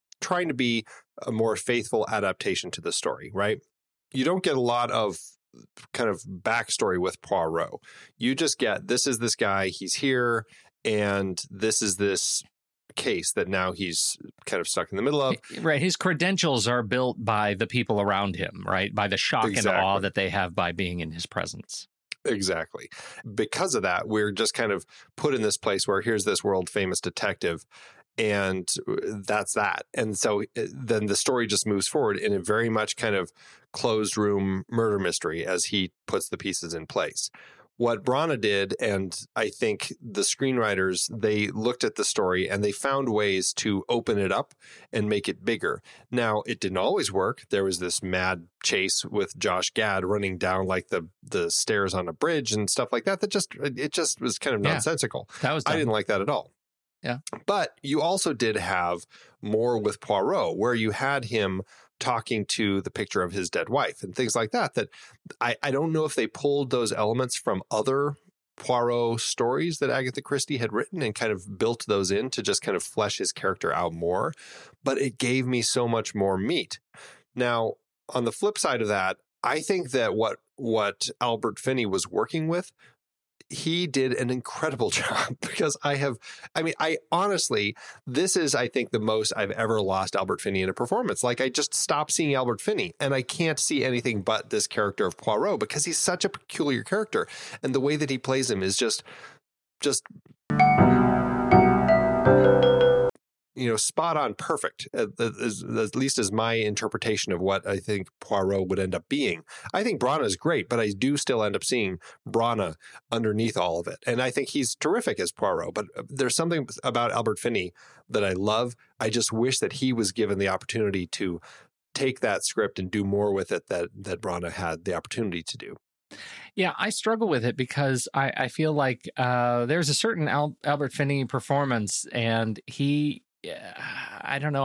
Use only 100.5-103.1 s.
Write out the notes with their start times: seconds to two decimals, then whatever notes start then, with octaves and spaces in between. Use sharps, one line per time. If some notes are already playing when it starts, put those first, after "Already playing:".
Already playing: G2 D3 A3
100.60 F#5
100.78 C2 B2 F#3
101.51 C2 B2 F#3 F#5
101.88 E5
102.25 C2 C3 G3 D4 C5
102.44 B4
102.63 B4
102.81 B4